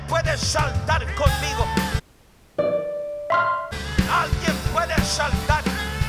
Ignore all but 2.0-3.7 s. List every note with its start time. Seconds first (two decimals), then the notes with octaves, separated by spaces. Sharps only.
2.58 D5
3.30 E5 C6 F6